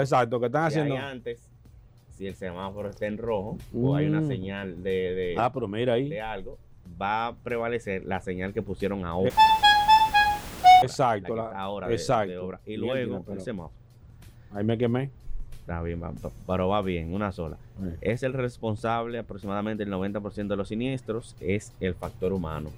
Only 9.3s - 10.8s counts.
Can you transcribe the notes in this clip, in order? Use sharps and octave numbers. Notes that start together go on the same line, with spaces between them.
A5
G#5
A5
G#5
F#5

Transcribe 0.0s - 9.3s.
Exacto, que están Si hay haciendo. antes, si el semáforo está en rojo o hay una Mm. señal de, de, Ah, pero mira ahí. de algo, va a prevalecer la señal que pusieron ahora.